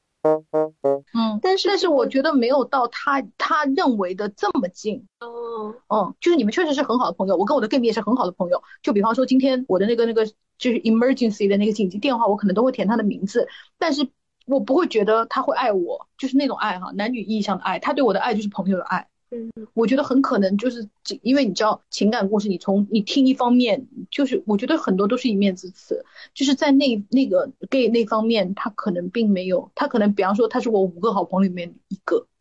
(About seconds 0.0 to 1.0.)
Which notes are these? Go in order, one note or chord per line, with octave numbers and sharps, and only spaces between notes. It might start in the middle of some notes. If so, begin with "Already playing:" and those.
D#3
D#3
C#3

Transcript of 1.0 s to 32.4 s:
嗯，但是但是我觉得没有到他他他认为的这么近。哦，嗯。就是你们确实是很好的朋友，我跟我的 gay 蜜也是很好的朋友。就比方说今天我的那个那个 就是 emergency 的那个紧急电话，我可能都会填他的名字，但是我不会觉得他会爱我，就是那种爱哈，男女意义上的爱，他对我的爱就是朋友的爱。嗯，我觉得很可能就是 因为你知道情感故事，你从你听一方面，就是我觉得很多都是一面之词，就是在那那个 gay 那方面，他可能并没有，他可能比方说他是我五个好朋友里面一个。